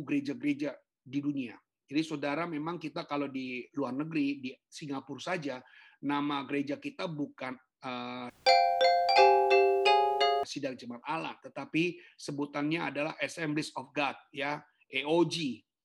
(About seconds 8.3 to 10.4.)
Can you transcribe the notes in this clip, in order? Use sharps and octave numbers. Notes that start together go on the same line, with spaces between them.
C5 F5 G5
C5 F5
G5
G4 C5 F5 G#5
G4 C5 F5
G#4 C#5 F5 G#5
G#4 C#5 F5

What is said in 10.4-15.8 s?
sidang jemaat Allah, tetapi sebutannya adalah Assemblies of God ya, EOG